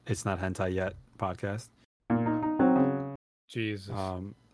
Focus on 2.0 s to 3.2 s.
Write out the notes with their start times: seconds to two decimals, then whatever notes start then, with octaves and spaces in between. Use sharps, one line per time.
2.10 A#2
2.26 D#4
2.42 D#4
2.59 F#3 C4
2.76 C#3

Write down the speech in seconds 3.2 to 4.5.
Jesus. Um,